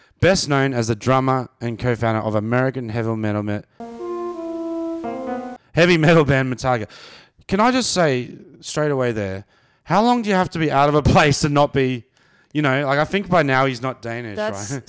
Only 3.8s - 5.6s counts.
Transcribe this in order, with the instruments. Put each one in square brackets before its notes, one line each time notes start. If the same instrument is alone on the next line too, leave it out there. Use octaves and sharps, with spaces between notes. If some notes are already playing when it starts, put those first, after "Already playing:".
Already playing: [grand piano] A#3
[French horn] F4
E4
[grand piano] A#3 [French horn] C4
[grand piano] B3